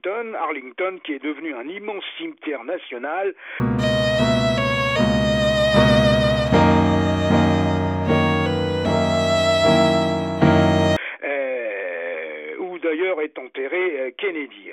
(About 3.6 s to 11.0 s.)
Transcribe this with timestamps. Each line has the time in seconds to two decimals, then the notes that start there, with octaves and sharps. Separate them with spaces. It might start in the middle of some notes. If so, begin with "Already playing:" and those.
Already playing: C#2 B2 A#3
3.80 D#5
4.18 C#2 B2 A#3 E5
4.58 C#5
4.96 C#2 B2 A#3 D#5
5.74 C#2 B2 A#3
6.52 F#2 D#3 A#3 D#4 D#5
7.30 F#2 D#3 A#3 D#4
8.07 F#2 D#3 A#3 D#4 C#5
8.47 B4
8.85 F#2 D#3 A#3 D#4 E5
9.63 F#2 D#3 A#3 E4
10.41 F#2 D#3 A#3 E4 D#5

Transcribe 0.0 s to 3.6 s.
Arlington qui est devenu un immense cimetière national,